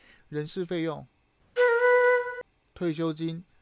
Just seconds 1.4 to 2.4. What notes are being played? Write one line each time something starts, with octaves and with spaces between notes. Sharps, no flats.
B4
A#4
B4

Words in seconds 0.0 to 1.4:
人事费用、